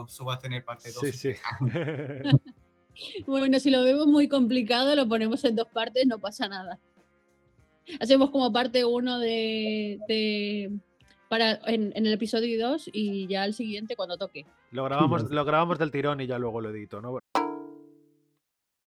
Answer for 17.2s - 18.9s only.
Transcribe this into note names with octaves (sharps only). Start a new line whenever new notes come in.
D3 E4 A#4